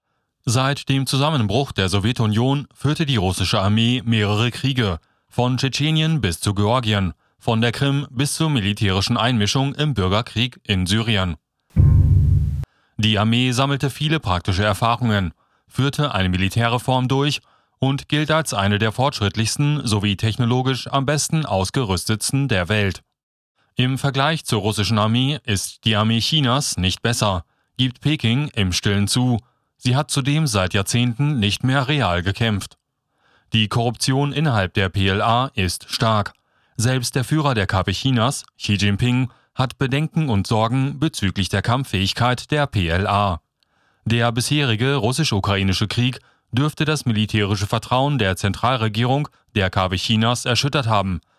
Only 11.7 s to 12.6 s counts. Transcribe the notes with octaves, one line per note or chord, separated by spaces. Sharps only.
F#1 D2 G2 C3